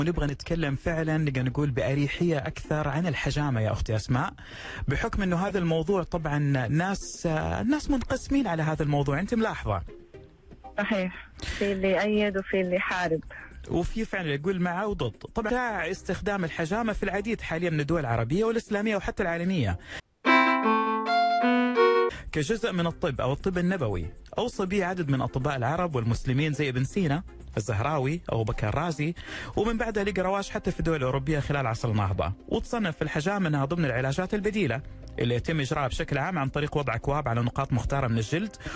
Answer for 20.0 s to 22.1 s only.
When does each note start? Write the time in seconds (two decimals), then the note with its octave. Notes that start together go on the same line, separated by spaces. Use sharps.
20.24 C4 E4
20.62 A3
21.05 F5
21.41 B3
21.75 F#4 A#4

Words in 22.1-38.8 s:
كجزء من الطب أو الطب النبوي أوصى به عدد من أطباء العرب والمسلمين زي ابن سينا. الزهراوي أو بكر الرازي ومن بعدها لقى رواج حتى في الدول الأوروبية خلال عصر النهضة وتصنف في الحجامة أنها ضمن العلاجات البديلة اللي يتم إجراءها بشكل عام عن طريق وضع أكواب على نقاط مختارة من الجلد